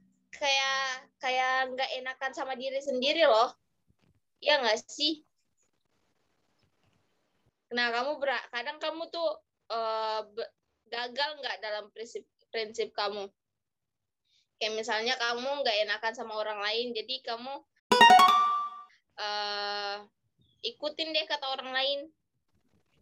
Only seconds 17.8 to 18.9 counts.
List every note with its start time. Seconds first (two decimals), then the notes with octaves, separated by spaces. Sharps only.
17.92 B4
18.01 A#5
18.10 F#5
18.19 C#6
18.28 D6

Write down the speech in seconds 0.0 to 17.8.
kayak kayak nggak enakan sama diri sendiri loh. Ya nggak sih? Nah, kamu ber- kadang kamu tuh be- gagal nggak dalam prinsip prinsip kamu? kayak misalnya kamu nggak enakan sama orang lain jadi kamu